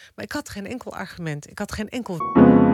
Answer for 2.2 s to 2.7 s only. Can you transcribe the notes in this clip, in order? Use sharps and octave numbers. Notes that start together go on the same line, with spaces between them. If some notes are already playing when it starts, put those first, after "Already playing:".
Already playing: C#6
F2 C#3 F3 G#3 B3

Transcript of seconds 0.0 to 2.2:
Maar ik had geen enkel argument, ik had geen enkel